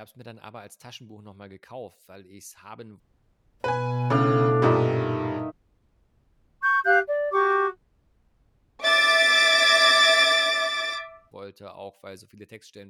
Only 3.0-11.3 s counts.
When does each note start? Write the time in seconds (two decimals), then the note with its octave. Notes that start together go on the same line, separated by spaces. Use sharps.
3.64 B2 B4 G#5
4.10 A2 C#3 D4 F5
4.62 G2 A#2 D#3 G3 D#4 E5
6.61 C#6 G6
6.84 G4 F5 F#6 G6
7.05 D5
7.31 F#4 G4 C#6 D6
8.84 E5 D6 A6 D7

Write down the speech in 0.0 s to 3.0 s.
habe es mir dann aber als Taschenbuch nochmal gekauft, weil ich es haben